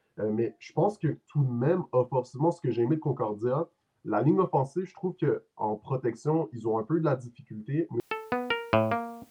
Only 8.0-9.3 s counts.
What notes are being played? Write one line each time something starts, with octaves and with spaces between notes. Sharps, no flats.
A4
B3
A#4
A2
A#3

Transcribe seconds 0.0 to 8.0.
Euh, mais je pense que tout de même, forcément, ce que j'ai aimé de Concordia, la ligne offensive, je trouve qu'en protection, ils ont un peu de la difficulté, mais